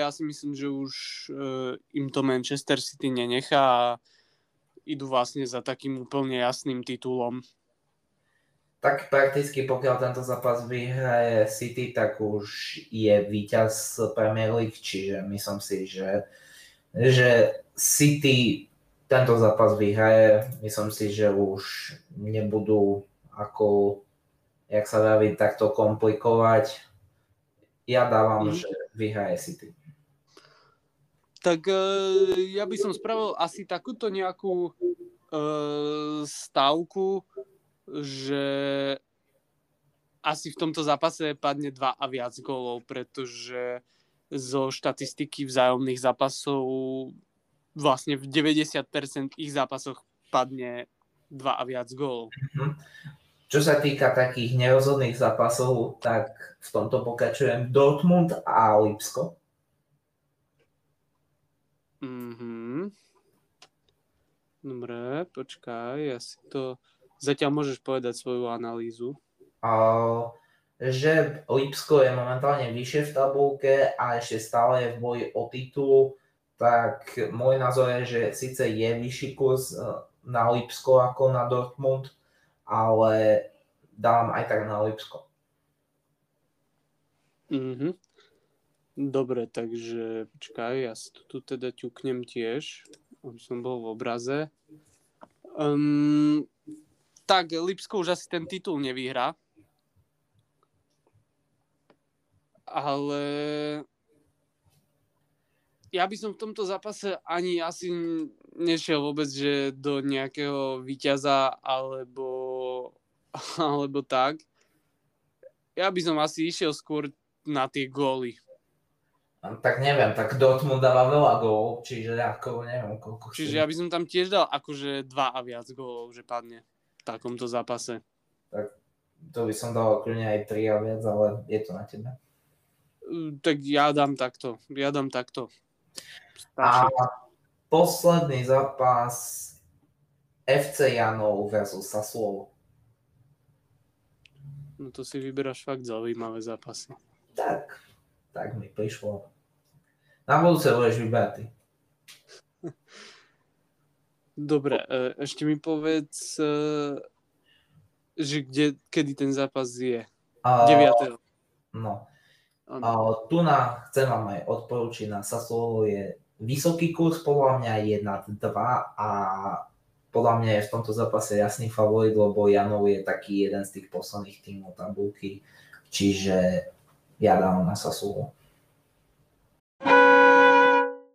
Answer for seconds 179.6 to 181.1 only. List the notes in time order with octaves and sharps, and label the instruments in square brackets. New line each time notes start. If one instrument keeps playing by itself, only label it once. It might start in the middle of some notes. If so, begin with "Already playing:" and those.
[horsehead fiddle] C#4 B4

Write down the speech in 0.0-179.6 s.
ja si myslím, že už uh, im to Manchester City nenechá a idú vlastne za takým úplne jasným titulom. Tak prakticky pokiaľ tento zápas vyhraje City, tak už je víťaz Premier League, čiže myslím si, že, že City tento zápas vyhraje. Myslím si, že už nebudú ako jak sa dá takto komplikovať. Ja dávam, mm. že vyhraje City. Tak uh, ja by som spravil asi takúto nejakú uh, stavku, že asi v tomto zápase padne dva a viac gólov, pretože zo štatistiky vzájomných zápasov vlastne v 90% ich zápasoch padne dva a viac gólov. Mm-hmm. Čo sa týka takých nerozhodných zápasov, tak v tomto pokračujem Dortmund a Lipsko. Mhm. Dobre, počkaj, ja si to... Zatiaľ môžeš povedať svoju analýzu. A, že Lipsko je momentálne vyššie v tabulke a ešte stále je v boji o titul. tak môj názor je, že síce je vyšší kurz e, na Lipsko ako na Dortmund, ale dávam aj tak na Lipsko. Mm-hmm. Dobre, takže počkaj, ja si tu teda ťuknem tiež, aby som bol v obraze. Um, tak Lipsko už asi ten titul nevyhrá. Ale ja by som v tomto zápase ani asi nešiel vôbec, že do nejakého víťaza alebo, alebo tak. Ja by som asi išiel skôr na tie góly. Tak neviem, tak Dortmund dáva veľa gólov, čiže ako neviem koľko. Čiže ja by som tam tiež dal akože dva a viac gólov, že padne v takomto zápase. Tak to by som dal kľudne aj tri a viac, ale je to na tebe. Tak ja dám takto, ja dám takto. A posledný zápas FC Janov versus Sassuolo. No to si vyberáš fakt zaujímavé zápasy. Tak, tak mi prišlo. Na budúce budeš vybrať Dobre, e, ešte mi povedz, e, že kde, kedy ten zápas je. Uh, 9. No. Uh, tu na, chcem vám aj odporúčiť, na Sassuolo je vysoký kurz, podľa mňa je nad 2 a podľa mňa je v tomto zápase jasný favorit, lebo Janov je taký jeden z tých posledných tímov tabulky, čiže ja dám na Sassuolo.